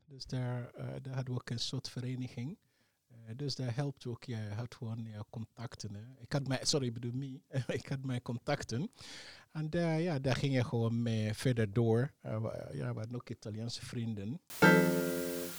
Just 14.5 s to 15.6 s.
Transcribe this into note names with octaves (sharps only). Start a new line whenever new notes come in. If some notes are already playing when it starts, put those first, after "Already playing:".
F2 E3 F#3 D#4 A4 F6 G6 B6